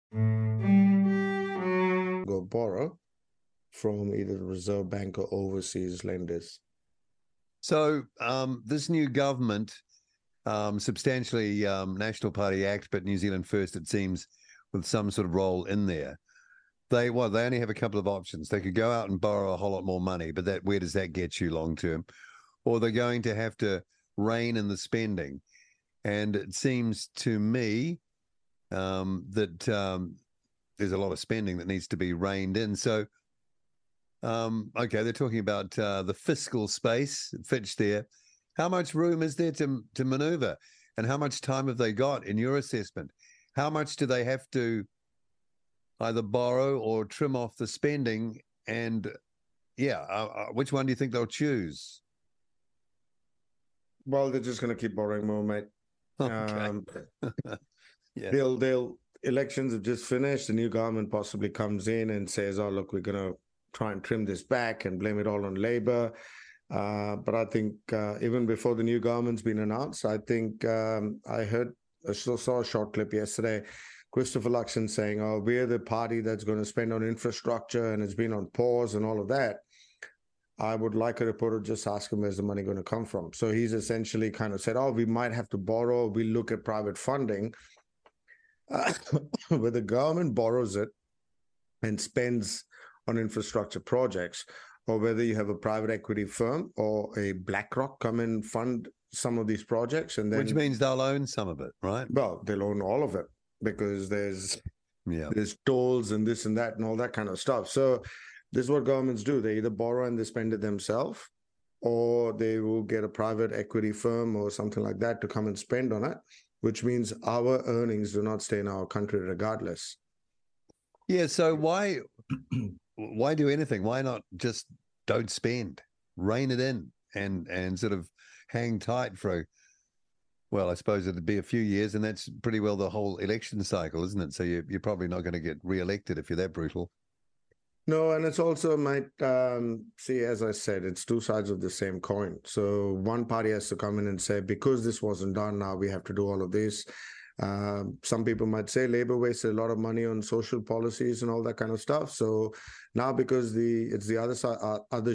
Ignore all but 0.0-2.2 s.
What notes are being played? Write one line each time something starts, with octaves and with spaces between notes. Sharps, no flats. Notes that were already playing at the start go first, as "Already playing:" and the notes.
A2
G3
G4
F#3